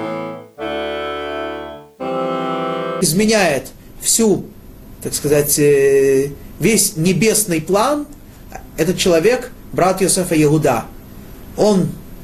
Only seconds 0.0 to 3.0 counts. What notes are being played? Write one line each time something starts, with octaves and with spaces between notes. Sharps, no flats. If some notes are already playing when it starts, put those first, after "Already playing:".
Already playing: A2 E3 B3
D2 D3 A3 E4
F2 E3 G3 C4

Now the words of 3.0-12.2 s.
изменяет всю, так сказать, э, весь небесный план, этот человек, брат Йосефа Иуда, он